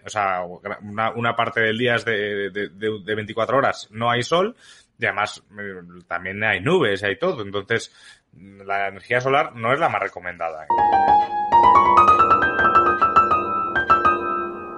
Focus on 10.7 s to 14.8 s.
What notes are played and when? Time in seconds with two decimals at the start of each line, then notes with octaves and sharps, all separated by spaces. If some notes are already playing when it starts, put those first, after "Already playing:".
Already playing: A#5
10.78 G#5
10.92 G5
11.08 G#5
11.52 A#5
11.63 B5
11.75 C#6
11.85 B5
11.97 D#6
12.08 D#6
12.19 E6
12.31 E6
12.42 G6
12.59 G6
12.64 E6
12.75 E6
12.86 D#6
13.02 E6
13.16 E6
13.31 D#6
13.76 G6
13.90 E6
14.05 D#6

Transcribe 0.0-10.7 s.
o sea, una, una parte del día es de, de, de, de 24 horas, no hay sol, Y además eh, también hay nubes, hay todo. Entonces, la energía solar no es la más recomendada.